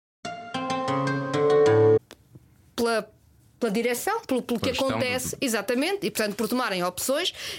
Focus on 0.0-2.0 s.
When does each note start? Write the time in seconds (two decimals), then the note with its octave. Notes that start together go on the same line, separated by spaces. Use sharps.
0.25 F5
0.54 C4
0.70 C4
0.88 C#3
1.07 C5
1.34 D3
1.50 F#4
1.66 A2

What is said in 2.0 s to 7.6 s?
pela, pela direção, pelo, pelo que acontece, do- exatamente, e portanto por tomarem opções